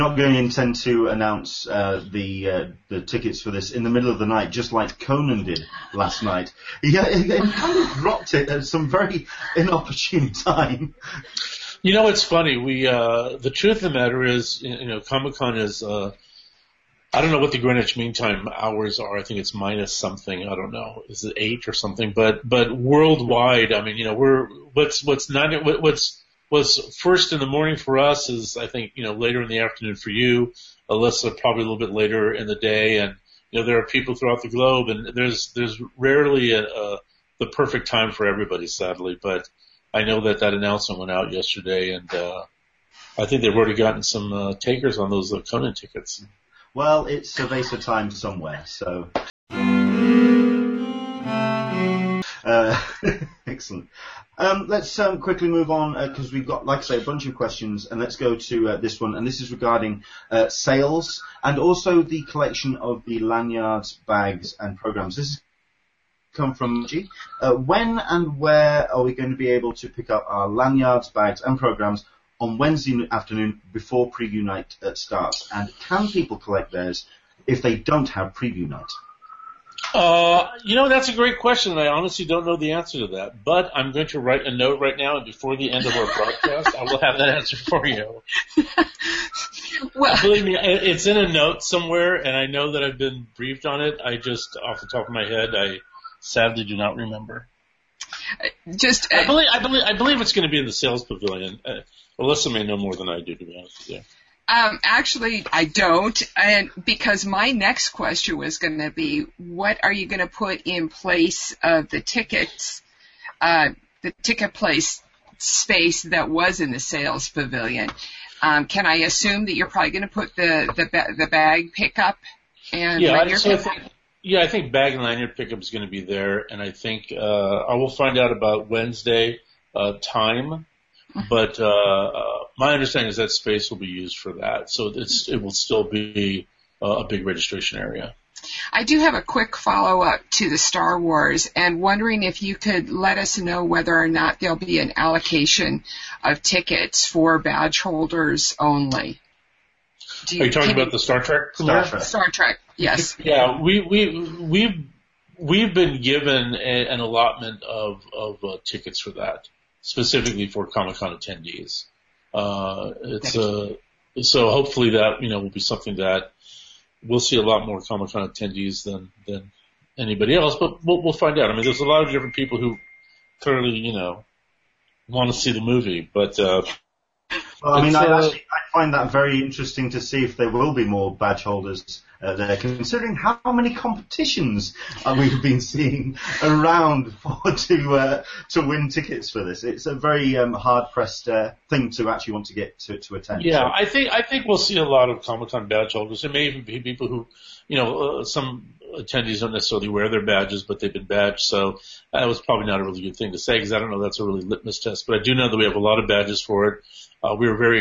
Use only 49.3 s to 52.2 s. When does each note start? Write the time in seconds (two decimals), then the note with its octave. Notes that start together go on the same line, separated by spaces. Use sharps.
49.50 G2 B3 F4
49.89 G#3 A#3 B3
50.75 C4
51.22 C3 A3
51.71 F#3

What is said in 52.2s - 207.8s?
uh, excellent. Um, let's um, quickly move on because uh, we've got, like I say, a bunch of questions, and let's go to uh, this one. And this is regarding uh, sales and also the collection of the lanyards, bags, and programs. This is come from G. Uh, when and where are we going to be able to pick up our lanyards, bags, and programs on Wednesday afternoon before preview night starts? And can people collect theirs if they don't have preview night? Uh, you know, that's a great question, and I honestly don't know the answer to that. But I'm going to write a note right now, and before the end of our broadcast, I will have that answer for you. well, believe me, it's in a note somewhere, and I know that I've been briefed on it. I just, off the top of my head, I sadly do not remember. Just, uh, I believe, I believe, I believe it's going to be in the sales pavilion. Uh, Alyssa may know more than I do, to be honest with you. Um, actually, I don't, and because my next question was going to be, what are you going to put in place of the tickets, uh, the ticket place space that was in the sales pavilion? Um, can I assume that you're probably going to put the the the bag pickup and yeah, lanyard so I pickup? think, yeah, I think bag and lanyard pickup is going to be there, and I think uh, I will find out about Wednesday uh, time. But uh, uh, my understanding is that space will be used for that, so it's it will still be uh, a big registration area. I do have a quick follow up to the Star Wars and wondering if you could let us know whether or not there'll be an allocation of tickets for badge holders only. You, Are you talking about the Star Trek? Star Trek. Star Trek, yes. Yeah, we we we've we've been given a, an allotment of of uh, tickets for that specifically for Comic Con attendees. Uh, it's uh, so hopefully that you know will be something that we'll see a lot more Comic Con attendees than than anybody else, but we'll, we'll find out. I mean, there's a lot of different people who clearly you know want to see the movie, but uh, well, I mean, I, uh, actually, I find that very interesting to see if there will be more badge holders uh, there, considering how many competitions uh, we've been seeing around for to uh, to win tickets for this. It's a very um, hard pressed uh, thing to actually want to get to, to attend. Yeah, So- I think I think we'll see a lot of Comic Con badge holders. There may even be people who, you know, uh, some attendees don't necessarily wear their badges, but they've been badged. So that was probably not a really good thing to say because I don't know that's a really litmus test. But I do know that we have a lot of badges for it. Uh, we were very